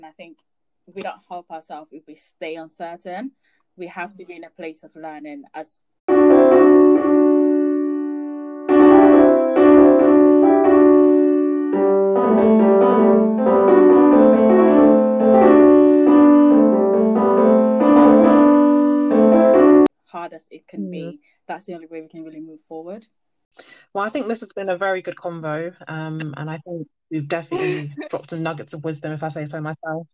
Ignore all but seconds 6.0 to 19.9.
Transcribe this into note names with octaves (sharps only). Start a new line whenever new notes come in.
D4 F#4
C4 E4
D4 F#4
D4 F#4
D4 F#4
D4 F#4
E4 G4
D4 F#4
C4 E4
D4 F#4
C4 E4
D4 F#4
E4 G4
D4 F#4
G3
B3
A3
G3
A3
G3
B3
A3
G3
A3
C4
G3 B3
D4 F#4
B3 D4
A3 C4
A3 C4
F#4
E4
D4
A3 C4
A3 C4
G4
D4 F#4
B3 D4
A3 C4
G3
A3
G3 B3
A3 C4
B3 D4
B3
A3 C4
E4
B3 D4
A3 C4
C4 E4
D4 F#4